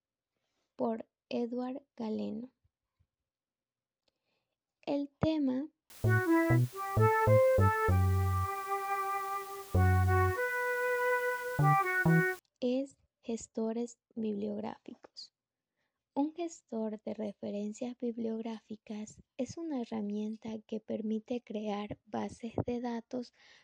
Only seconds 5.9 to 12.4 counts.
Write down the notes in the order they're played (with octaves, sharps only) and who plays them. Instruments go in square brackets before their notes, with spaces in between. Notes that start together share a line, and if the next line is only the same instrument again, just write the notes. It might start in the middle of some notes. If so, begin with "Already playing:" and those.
[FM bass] A2 [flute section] F#4
[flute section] E4
[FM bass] B2
[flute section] G4
[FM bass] A2 [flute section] A4
[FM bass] A2 [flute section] C5
[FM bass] G2 [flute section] A4
[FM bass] F#2 [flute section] G4
[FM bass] F#2 [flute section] F#4
[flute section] F#4
B4
[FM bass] D3 [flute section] G4
[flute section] F#4
[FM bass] E3 [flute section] F#4